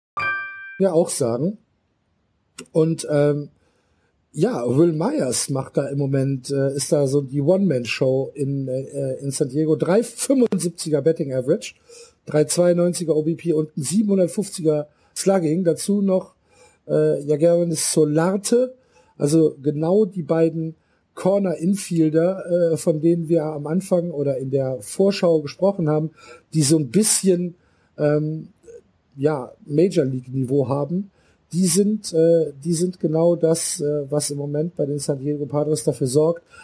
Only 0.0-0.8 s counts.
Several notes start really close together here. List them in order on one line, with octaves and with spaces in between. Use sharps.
D6 D7 G6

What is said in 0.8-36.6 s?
ja auch sagen. Und ähm, ja, Will Myers macht da im Moment, äh, ist da so die One-Man-Show in, äh, in San Diego. 3,75er Betting Average, 3,92er OBP und ein 750er Slugging. Dazu noch äh, Jageris Solarte, also genau die beiden Corner-Infielder, äh, von denen wir am Anfang oder in der Vorschau gesprochen haben, die so ein bisschen ähm, ja, Major League Niveau haben, die sind, äh, die sind genau das, äh, was im Moment bei den San Diego Padres dafür sorgt,